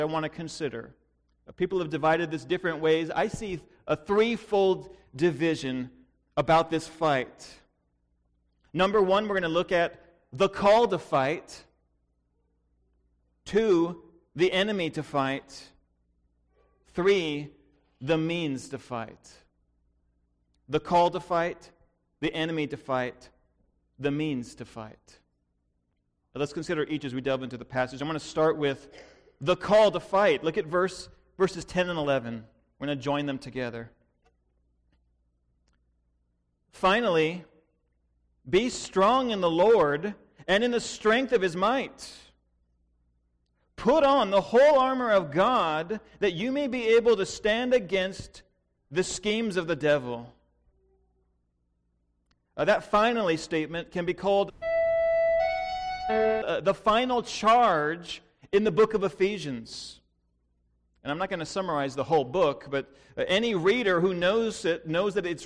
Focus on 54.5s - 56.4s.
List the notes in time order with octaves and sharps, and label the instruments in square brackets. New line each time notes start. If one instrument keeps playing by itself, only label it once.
[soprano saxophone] E5
[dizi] F#5
[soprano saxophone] A3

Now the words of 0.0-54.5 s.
want to consider. People have divided this different ways. I see a threefold division about this fight. Number one, we're going to look at the call to fight. Two, the enemy to fight. Three, the means to fight. The call to fight, the enemy to fight, the means to fight. Now let's consider each as we delve into the passage. I'm going to start with the call to fight. Look at verse, verses 10 and 11. We're going to join them together. Finally, be strong in the Lord and in the strength of his might. Put on the whole armor of God that you may be able to stand against the schemes of the devil. Uh, that finally statement can be called